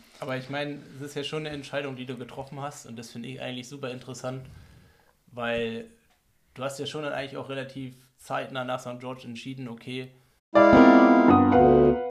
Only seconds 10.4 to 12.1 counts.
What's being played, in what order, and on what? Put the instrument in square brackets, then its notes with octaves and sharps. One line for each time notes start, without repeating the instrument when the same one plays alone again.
[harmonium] G#3 E4 F5 [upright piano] D5
[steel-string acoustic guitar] B3 F4 A#4 [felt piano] C4
[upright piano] G2 F#5 D#6
[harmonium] D2 [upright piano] B4 F5 F#5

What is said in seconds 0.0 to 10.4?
Aber ich meine, es ist ja schon eine Entscheidung, die du getroffen hast. Und das finde ich eigentlich super interessant, weil du hast ja schon dann eigentlich auch relativ zeitnah nach St. George entschieden, okay,